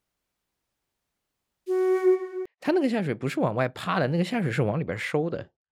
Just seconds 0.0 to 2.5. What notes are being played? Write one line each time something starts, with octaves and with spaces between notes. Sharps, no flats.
F#4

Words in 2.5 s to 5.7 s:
它那个下水不是往外趴的，那个下水是往里边收的，